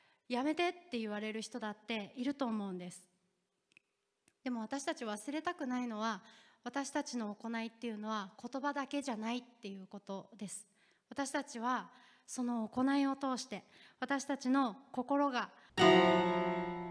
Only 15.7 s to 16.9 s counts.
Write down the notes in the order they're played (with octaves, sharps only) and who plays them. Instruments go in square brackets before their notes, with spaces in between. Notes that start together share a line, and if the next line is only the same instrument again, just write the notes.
[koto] F3 F#5 A#5 [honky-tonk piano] F#3 E4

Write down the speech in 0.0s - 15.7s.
やめてって言われる人だっていると思うんです。でも私たち忘れたくないのは私たちの行いっていうのは言葉だけじゃないっていうことです。私たちはその行いを通して私たちの心が